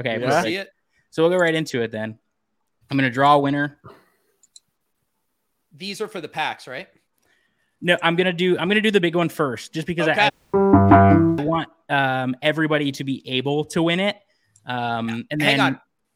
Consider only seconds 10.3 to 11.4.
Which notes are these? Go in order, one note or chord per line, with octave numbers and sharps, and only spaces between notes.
G3
G2
G2
E3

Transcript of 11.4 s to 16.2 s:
want um, everybody to be able to win it. Um, and Hang then on.